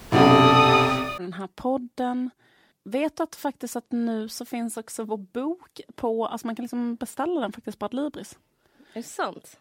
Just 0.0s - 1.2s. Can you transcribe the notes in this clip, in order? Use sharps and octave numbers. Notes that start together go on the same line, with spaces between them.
B1 F#2 C3 A4 D5 D#6